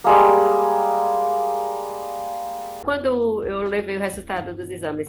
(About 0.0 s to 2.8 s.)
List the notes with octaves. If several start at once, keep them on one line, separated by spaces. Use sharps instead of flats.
G3 G#3 A#3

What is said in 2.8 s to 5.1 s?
quando eu levei o resultado dos exames